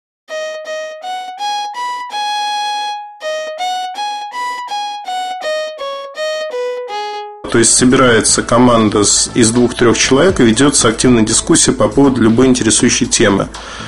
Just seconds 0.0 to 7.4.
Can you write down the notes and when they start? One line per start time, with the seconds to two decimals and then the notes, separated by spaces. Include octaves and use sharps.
0.29 D#5
0.66 D#5
1.03 F#5
1.39 G#5
1.75 B5
2.12 G#5
3.22 D#5
3.59 F#5
3.96 G#5
4.33 B5
4.69 G#5
5.06 F#5
5.42 D#5
5.79 C#5
6.16 D#5
6.52 B4
6.89 G#4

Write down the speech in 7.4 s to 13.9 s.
То есть собирается команда из двух-трех человек и ведется активная дискуссия по поводу любой интересующей темы.